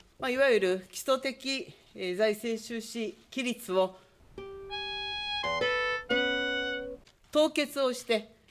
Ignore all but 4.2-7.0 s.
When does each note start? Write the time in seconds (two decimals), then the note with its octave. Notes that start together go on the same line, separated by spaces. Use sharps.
4.38 G4
4.71 G#5
5.44 E2 C6
5.61 A4 B4
6.10 B3 C#4 B4 F#5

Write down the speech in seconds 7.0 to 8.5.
凍結をして、